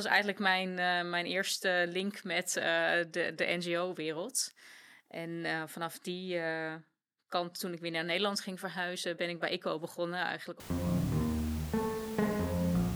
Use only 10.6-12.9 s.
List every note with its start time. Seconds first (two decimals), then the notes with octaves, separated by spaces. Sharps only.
10.70 F2
10.87 D1
11.12 D#2
11.74 A3
12.18 G#3
12.39 F2
12.75 A#1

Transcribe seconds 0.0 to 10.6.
was eigenlijk mijn, mijn eerste link met de, de NGO-wereld. En vanaf die kant, toen ik weer naar Nederland ging verhuizen, ben ik bij ICO begonnen. Eigenlijk